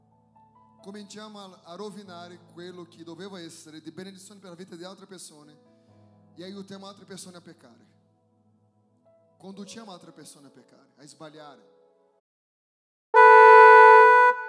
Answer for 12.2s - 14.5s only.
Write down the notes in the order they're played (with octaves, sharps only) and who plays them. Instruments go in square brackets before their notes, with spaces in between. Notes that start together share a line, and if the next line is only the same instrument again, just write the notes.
[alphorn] A4 [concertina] B4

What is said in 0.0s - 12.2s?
Cominciamo a rovinare quello che doveva essere di benedizione per la vita di altre persone e aiutiamo altre persone a peccare. Conduciamo altre persone a peccare, a sbagliare.